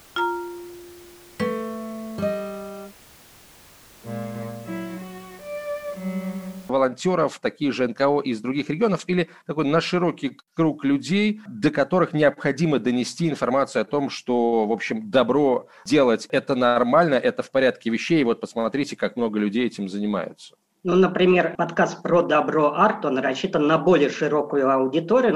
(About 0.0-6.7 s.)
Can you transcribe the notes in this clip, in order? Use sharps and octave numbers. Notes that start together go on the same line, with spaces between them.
F4 A#5
A3 B4
G3 D#5
A#2 G#3
F#3 E4
F#4
D5
F#3 G3